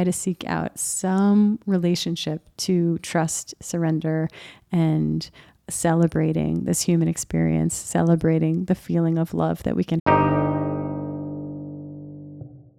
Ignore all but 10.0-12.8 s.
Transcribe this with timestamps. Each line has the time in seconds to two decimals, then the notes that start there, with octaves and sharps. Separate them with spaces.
10.06 G1 D#4 G4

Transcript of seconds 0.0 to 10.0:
to seek out some relationship to trust, surrender, and celebrating this human experience, celebrating the feeling of love that we can